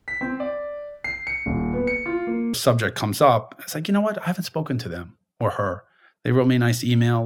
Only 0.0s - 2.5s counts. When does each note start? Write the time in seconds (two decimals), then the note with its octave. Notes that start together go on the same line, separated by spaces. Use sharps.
0.08 B6
0.21 C4
0.40 D5
1.04 C7
1.27 C#7
1.46 D#1
1.73 B3
1.87 C#7
2.06 F4
2.27 A#3